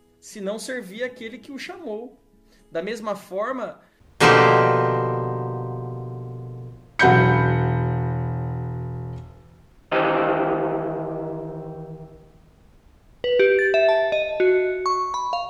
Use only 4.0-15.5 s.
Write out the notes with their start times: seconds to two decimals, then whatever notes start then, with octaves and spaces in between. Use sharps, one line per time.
4.20 B2 D3 F3 A#3 D#4 G4
6.99 E1 F#3 F#5 B5 G6 C#7
9.92 D#3 E3 G4 C5 D#5
13.24 B4
13.39 G4
13.59 A6
13.74 E5
13.89 A5
14.12 D#5
14.40 F#4
14.86 C#6
15.14 B5
15.33 F5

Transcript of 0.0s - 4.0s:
se não servir aquele que o chamou. Da mesma forma,